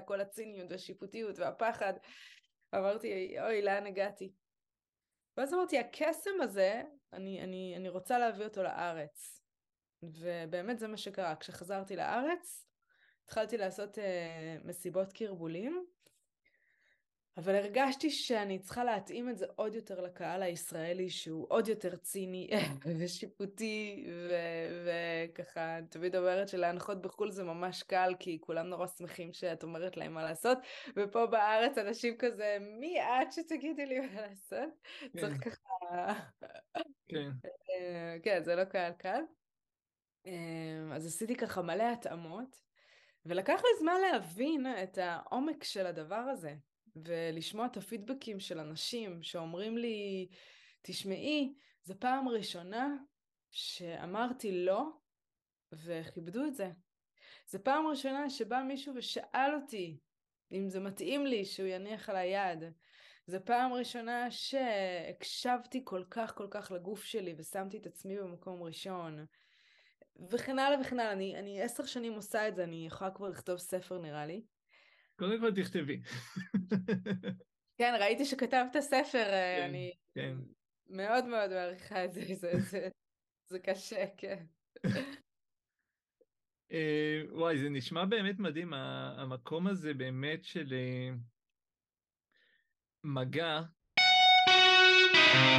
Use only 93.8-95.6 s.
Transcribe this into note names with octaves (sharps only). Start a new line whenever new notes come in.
F#5
F#4 F#5
D#4 E4
C3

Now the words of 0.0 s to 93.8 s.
כל הציניות והשיפוטיות והפחד, אמרתי, אוי, לאן הגעתי? ואז אמרתי, הקסם הזה, אני, אני, אני רוצה להביא אותו לארץ. ובאמת זה מה שקרה. כשחזרתי לארץ, התחלתי לעשות uh, מסיבות קרבולים, אבל הרגשתי שאני צריכה להתאים את זה עוד יותר לקהל הישראלי, שהוא עוד יותר ציני ושיפוטי, וככה, אני תמיד אומרת שלהנחות בחו"ל זה ממש קל, כי כולם נורא שמחים שאת אומרת להם מה לעשות, ופה בארץ אנשים כזה, מי את שתגידי לי מה לעשות? כן. צריך ככה... כן. אה, כן, זה לא קהל קל. אה, אז עשיתי ככה מלא התאמות, ולקח לי זמן להבין את העומק של הדבר הזה. ולשמוע את הפידבקים של אנשים שאומרים לי, תשמעי, זו פעם ראשונה שאמרתי לא, וכיבדו את זה. זו פעם ראשונה שבא מישהו ושאל אותי אם זה מתאים לי שהוא יניח על היד. זו פעם ראשונה שהקשבתי כל כך כל כך לגוף שלי ושמתי את עצמי במקום ראשון. וכן הלאה וכן הלאה. אני, עשר שנים עושה את זה, אני יכולה כבר לכתוב ספר נראה לי. קודם כל תכתבי. כן, ראיתי שכתבת ספר, אה, כן, אני כן. מאוד מאוד מעריכה את זה, זה, זה, זה קשה, כן. אה, וואי, זה נשמע באמת מדהים, המקום הזה באמת של אה, מגע,